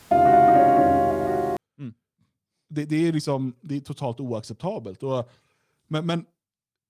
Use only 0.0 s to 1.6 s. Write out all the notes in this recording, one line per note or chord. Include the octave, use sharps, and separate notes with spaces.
C#2 C3 D#3 F4
F#4
F4
D#4
C#4
C#2 C3 D#3 C#4
F4
F#4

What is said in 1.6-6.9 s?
Mm. Det, det, är liksom, det är totalt oacceptabelt. Och, men, men